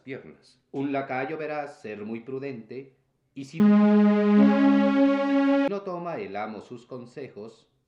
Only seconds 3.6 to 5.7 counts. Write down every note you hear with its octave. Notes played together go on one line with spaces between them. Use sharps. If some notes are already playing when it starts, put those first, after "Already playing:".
Already playing: G#3
C#4